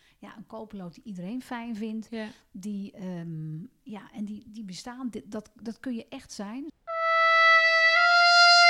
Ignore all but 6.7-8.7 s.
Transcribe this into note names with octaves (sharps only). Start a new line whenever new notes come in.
E5
F5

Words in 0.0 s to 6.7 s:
ja, een co-piloot die iedereen fijn vindt... Ja. die, ehm, ja, en die, die bestaan, dat, dat kun je echt zijn...